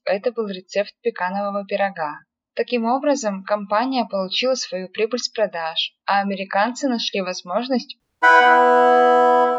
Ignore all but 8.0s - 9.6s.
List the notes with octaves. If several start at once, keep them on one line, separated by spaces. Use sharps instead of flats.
E4 B4 F#5 G5 B5
B3 E4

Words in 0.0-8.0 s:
это был рецепт пеканового пирога. Таким образом, компания получила свою прибыль с продаж, а американцы нашли возможность